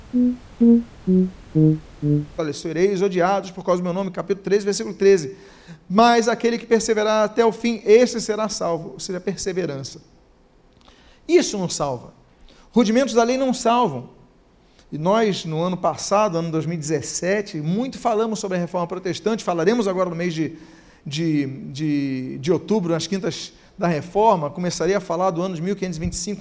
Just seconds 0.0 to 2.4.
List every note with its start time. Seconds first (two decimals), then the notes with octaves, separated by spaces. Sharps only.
0.14 B3
0.61 A#3
1.08 F#3
1.56 D#3
2.03 D3